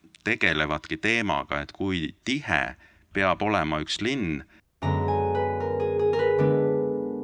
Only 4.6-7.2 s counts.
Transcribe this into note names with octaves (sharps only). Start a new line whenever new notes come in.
F#2 D3 G#3 B3 A#5
G#5
B4
A#4
G#4
G#4
A#4
B4
D3 G#3 B3 D4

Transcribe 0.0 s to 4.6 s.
tegelevadki teemaga, et kui tihe peab olema üks linn